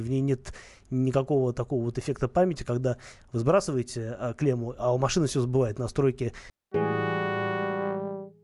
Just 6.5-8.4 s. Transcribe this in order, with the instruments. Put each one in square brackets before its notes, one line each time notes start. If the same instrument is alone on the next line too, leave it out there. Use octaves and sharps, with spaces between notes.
[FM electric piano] A2 E3 G#3 [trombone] G3 [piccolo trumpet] F#4 [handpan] G#4